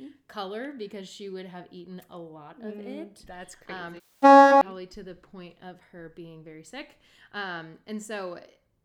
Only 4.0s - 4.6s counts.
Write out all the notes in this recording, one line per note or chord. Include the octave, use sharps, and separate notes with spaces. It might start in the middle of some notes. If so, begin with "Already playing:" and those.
C#4